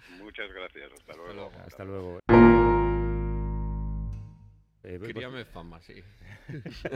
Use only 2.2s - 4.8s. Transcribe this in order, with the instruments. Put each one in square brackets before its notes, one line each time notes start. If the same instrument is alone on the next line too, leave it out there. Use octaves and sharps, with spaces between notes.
[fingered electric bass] G#1 [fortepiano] A#2 A#4